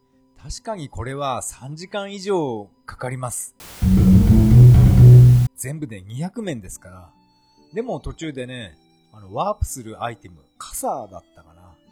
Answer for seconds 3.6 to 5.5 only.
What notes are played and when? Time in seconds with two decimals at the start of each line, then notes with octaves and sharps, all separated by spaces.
3.82 F#2
3.97 F#2
4.13 A2
4.27 A2
4.51 B2
4.74 C#3
4.86 C#3
4.97 B2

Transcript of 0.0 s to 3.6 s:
確かにこれは3時間以上かかります。